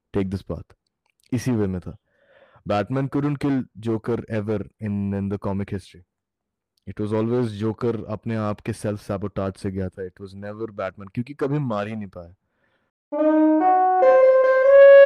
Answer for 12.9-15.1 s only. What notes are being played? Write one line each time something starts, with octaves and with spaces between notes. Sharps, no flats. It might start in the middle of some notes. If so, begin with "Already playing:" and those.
D4
D#4
F#4
C5
C5
C5
C#5